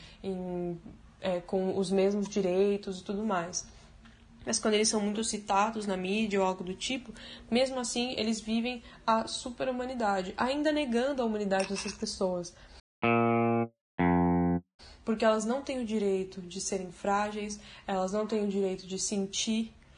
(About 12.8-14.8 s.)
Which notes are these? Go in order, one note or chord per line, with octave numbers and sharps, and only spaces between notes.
A#2
F2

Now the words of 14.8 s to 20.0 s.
Porque elas não têm o direito de serem frágeis, elas não têm o direito de sentir,